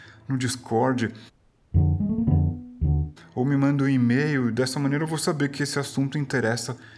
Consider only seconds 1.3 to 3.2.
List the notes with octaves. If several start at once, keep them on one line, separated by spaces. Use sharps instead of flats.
F2 D3
G#3
A3
A#3
F2 D3 B3
D#2 D3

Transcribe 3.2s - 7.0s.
ou me mandem um e-mail. Dessa maneira eu vou saber que esse assunto interessa